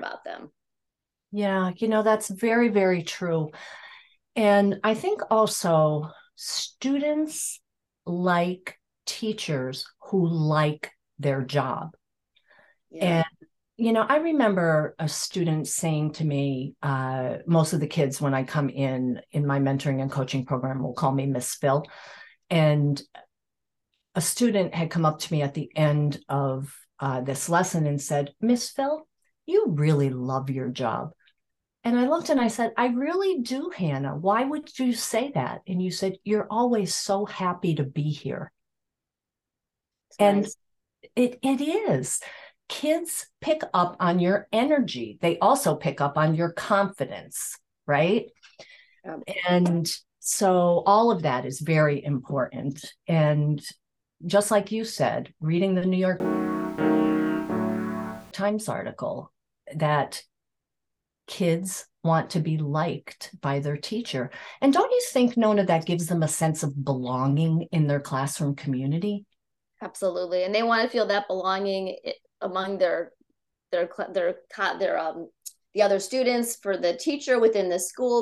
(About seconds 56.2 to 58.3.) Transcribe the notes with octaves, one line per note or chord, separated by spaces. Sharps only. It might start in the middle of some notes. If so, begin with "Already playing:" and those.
Already playing: D#3 F#3 A3 C#4 F#4
D#3 F#3 A3 C#4 F#4
A2 F#3 A3 D4